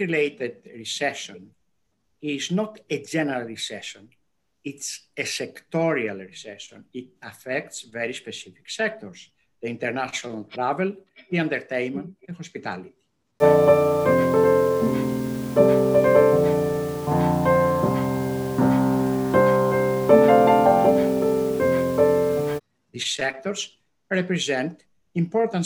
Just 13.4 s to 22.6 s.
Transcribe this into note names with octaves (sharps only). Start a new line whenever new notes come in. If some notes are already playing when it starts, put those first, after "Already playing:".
Already playing: F2 D3 A4 D5
A4 D5
F2 C3 C5
A4
C5
D2 C3
C2 C3 A4 D5
D5
C5
A4 D5
F2 D3
F2 D3
C5
C2 C3
C2 C3
C2 C3 C5
C5
D2 C3 A4 D5
C5 F5
F5 A5
D5 G5
C2 C3 A4 D5
A4
F2 C3 C5
A4 D5
D3